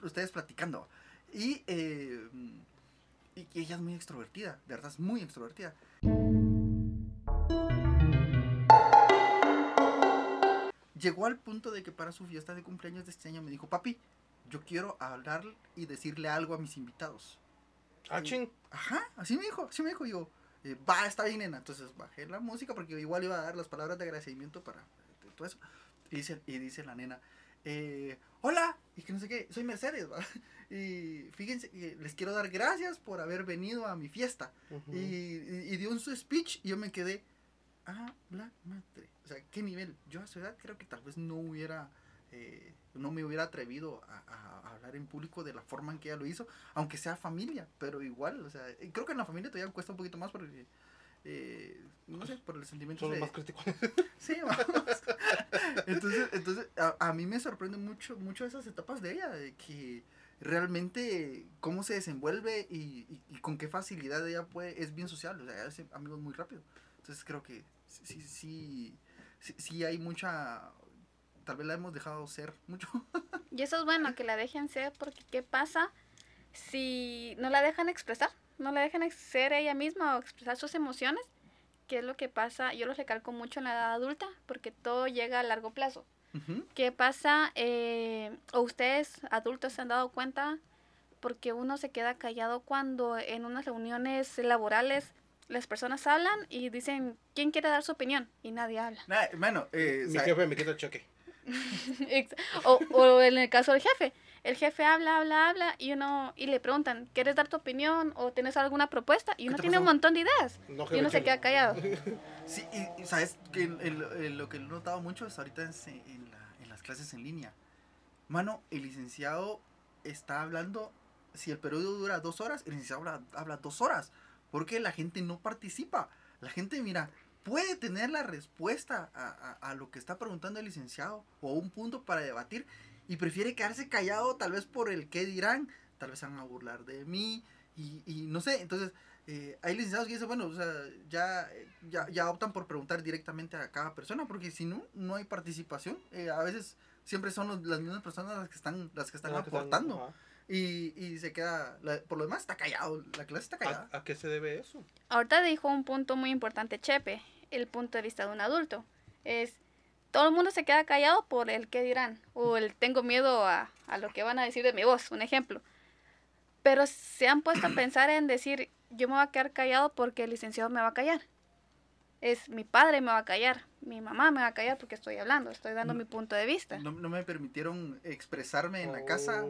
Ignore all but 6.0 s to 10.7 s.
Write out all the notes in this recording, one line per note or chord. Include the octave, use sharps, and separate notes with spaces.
D#1 G#2 A3
D1
E4
B2
D2
D#3
C3
B2
A5
G#5
G4
D4
C#4
G4
G4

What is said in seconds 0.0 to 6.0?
ustedes platicando. Y, eh, y, y ella es muy extrovertida, de verdad es muy extrovertida.